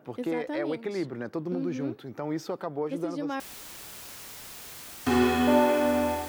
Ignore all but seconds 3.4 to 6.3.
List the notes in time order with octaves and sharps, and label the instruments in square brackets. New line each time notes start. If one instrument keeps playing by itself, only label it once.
[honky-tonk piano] E2 F#4
[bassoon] D4